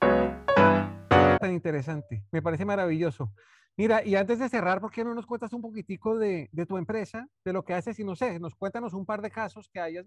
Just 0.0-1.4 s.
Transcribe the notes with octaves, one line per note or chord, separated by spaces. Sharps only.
C#2 C#3 F#3 B3 C#5
C#5
G2 E3 B3 E4 B4
F#2 C#3 F#3 B3 D4 F#5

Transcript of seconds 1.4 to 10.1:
tan interesante. Me parece maravilloso. Mira, y antes de cerrar, ¿por qué no nos cuentas un poquitico de, tu empresa, de lo que haces? Y no sé, nos cuéntanos un par de casos que hayas